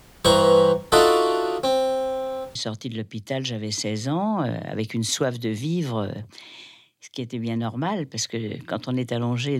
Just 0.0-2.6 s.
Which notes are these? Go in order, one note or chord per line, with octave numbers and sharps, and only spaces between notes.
G2 E3 C5 A#5 C#6
D4 D#4 F4 F#4 A4 E5
C4